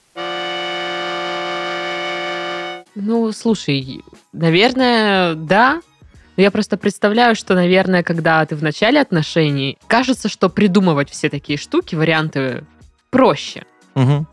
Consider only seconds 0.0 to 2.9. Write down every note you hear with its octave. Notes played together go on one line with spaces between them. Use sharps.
F3 D5 F#5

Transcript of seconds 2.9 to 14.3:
Ну, слушай, наверное, да. Но я просто представляю, что, наверное, когда ты в начале отношений, кажется, что придумывать все такие штуки, варианты проще. Мгм.